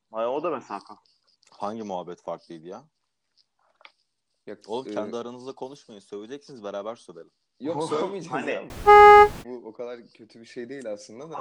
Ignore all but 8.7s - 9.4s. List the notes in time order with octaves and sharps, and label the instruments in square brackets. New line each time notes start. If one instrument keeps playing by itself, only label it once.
[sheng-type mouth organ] G#4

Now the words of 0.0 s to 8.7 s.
Ay, o da mesela. Hangi muhabbet farklıydı ya? Yok, Oğlum e, kendi aranızda konuşmayın. Söyleyeceksiniz beraber söyleyelim. yok söylemeyeceğiz Hani- ya.